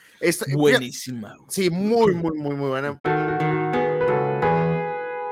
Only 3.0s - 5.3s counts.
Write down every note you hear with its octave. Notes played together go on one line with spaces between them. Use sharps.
D#3 F#4 A4
F#4
D#3
F#4
B3 G#4
B4
C#2 F#4 A4
E2 G#4 B4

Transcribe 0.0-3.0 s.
Esta- fíjate- Buenísima. Sí, muy, muy, muy, muy buena.